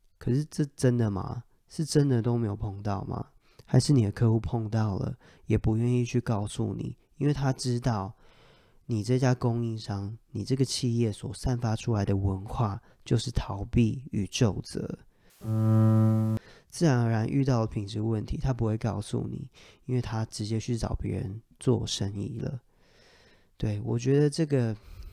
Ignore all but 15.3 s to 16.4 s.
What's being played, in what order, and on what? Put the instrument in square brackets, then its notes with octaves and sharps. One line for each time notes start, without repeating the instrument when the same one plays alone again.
[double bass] A2